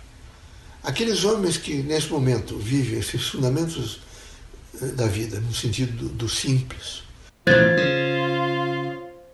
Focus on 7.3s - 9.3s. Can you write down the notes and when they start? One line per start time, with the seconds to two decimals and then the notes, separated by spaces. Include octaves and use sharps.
7.47 A1 B2 E3 F4 C5 G#6 A6
7.77 C#3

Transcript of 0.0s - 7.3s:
Aqueles homens que nesse momento vivem esses fundamentos eh, da vida, no sentido do, do simples,